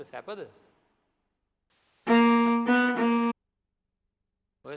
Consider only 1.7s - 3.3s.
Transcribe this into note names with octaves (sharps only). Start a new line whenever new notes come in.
A#3
B3
A#3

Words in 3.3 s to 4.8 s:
ඔය